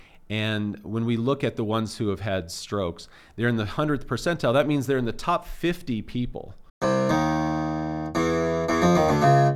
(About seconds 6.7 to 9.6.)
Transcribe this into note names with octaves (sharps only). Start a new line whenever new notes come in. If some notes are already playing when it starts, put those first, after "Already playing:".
C2 C3
D#2 D#3
E2 E3
E2 E3
F2 F3
D#2 D#3
D2 D3
C#2 C#3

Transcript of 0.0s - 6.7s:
And when we look at the ones who have had strokes, they're in the 100th percentile. That means they're in the top 50 people